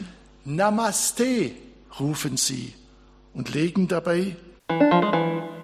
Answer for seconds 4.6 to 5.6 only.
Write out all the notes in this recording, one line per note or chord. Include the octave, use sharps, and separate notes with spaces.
E3
D4
F3
G#3
E3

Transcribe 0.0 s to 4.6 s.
Namaste, rufen sie und legen dabei